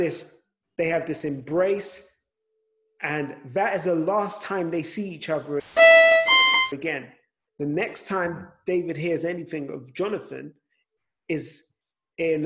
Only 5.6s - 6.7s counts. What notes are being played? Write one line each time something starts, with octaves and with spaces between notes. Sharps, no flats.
E5
C6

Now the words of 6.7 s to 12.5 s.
again. The next time David hears anything of Jonathan is in